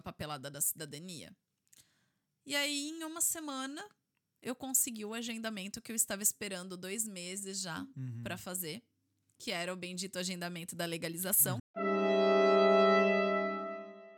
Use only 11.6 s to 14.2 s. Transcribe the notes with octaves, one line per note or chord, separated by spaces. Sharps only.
G3 G#3 C#4 D#4 D#5 E5